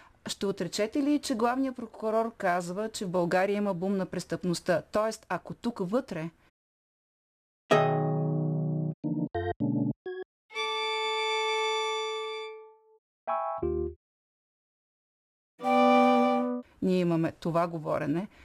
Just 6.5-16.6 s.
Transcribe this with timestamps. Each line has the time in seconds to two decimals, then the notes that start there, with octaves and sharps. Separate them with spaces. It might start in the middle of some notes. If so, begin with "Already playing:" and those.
7.71 B1 D#3 G#4 D#5 E5
9.04 D3 E3 F3 A#3 D4 D#4
9.35 F#2 F4 A4 F5 G6 A#6
9.60 B2 D3 G#3 A#3 C#4 D4
10.06 F#4 G#6
10.51 A4 D6
13.28 E5 G5 G#5 B5 C#6 E6
13.62 D#2 F4 G4
15.64 B3 D5 G5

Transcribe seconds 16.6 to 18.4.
ние имаме това говорене,